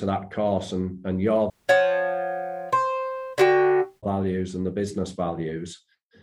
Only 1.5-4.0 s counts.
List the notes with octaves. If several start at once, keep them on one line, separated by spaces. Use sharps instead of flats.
F3 C#5 F#5 A5
C5
D3 F#4 G5